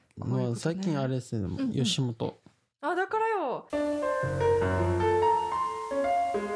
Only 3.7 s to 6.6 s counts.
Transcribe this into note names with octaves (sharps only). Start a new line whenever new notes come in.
D4
C5
F#1
A#4
F#2
F3
A4
A#5
C6
C#4
F5
G#3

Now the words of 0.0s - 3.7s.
まあ、最近あれですね、んうん。吉本。あだからよ。